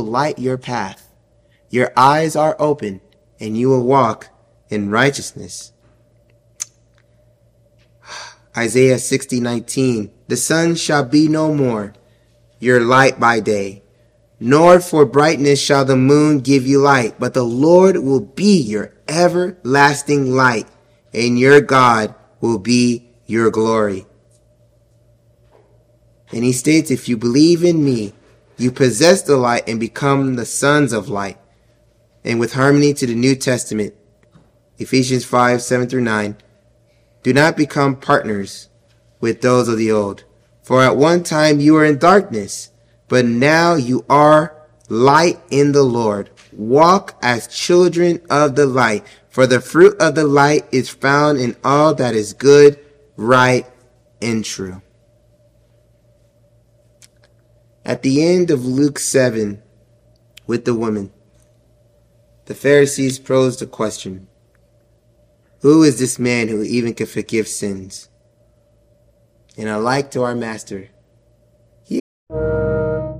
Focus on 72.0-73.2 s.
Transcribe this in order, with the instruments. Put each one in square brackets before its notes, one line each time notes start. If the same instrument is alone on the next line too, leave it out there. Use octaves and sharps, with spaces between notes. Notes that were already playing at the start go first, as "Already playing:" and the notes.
[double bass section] C2 A2 E3 [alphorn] D#4 [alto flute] A#4